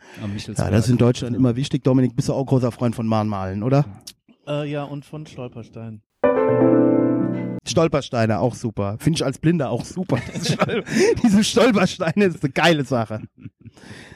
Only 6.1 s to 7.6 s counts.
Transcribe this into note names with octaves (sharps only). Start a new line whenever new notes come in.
C4 B4 D5
A4 C5
B2 A4 C5
C4 E4
A3 D4
B2
F#3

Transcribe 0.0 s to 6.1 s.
am Ja, das ist in Deutschland immer wichtig. Dominik, bist du auch großer Freund von Mahnmalen, oder? Äh, ja, und von Stolperstein.